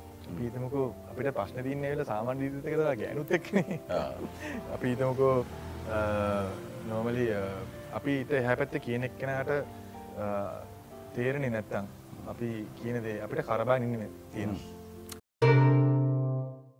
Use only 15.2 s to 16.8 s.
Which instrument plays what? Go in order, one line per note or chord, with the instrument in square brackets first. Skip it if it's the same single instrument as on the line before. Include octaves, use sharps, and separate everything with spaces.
[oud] C3 D4 A#4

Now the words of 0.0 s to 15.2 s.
පීතමකෝ අපිට ප්‍රශ්න තින්න වෙල සාමාන්‍ය දීතක තර ගැනුත් එක්නේ අපීතමකෝ නෝමලි අපිට හැපැත්ත කියන එක්කෙනට තේරණි නැත්තං අපි කියනදේ අපිට කරබා ඉන්න තියෙන